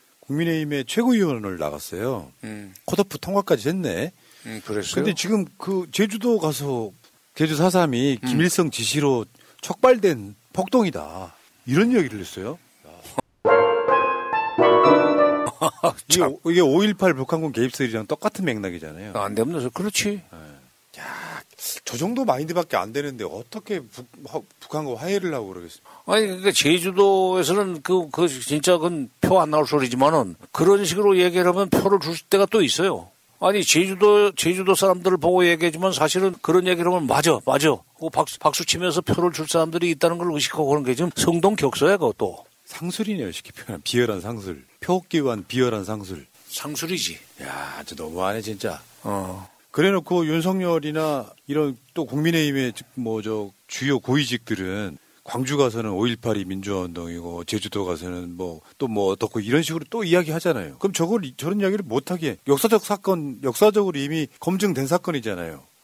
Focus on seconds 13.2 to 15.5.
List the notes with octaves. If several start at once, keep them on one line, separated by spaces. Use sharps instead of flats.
A4 A#4 C5 C#5 F5
C5 G#5
A5
E4 F#4 A#4 D5 B5 C#6
D4 D#4 B4 E5 D6 E6
D5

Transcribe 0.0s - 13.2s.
국민의힘의 최고위원을 나갔어요. 음, 컷오프 통과까지 했네. 음, 그랬어요. 근데 지금 그 제주도 가서 제주 4.3이 음. 김일성 지시로 촉발된 폭동이다. 이런 얘기를 했어요.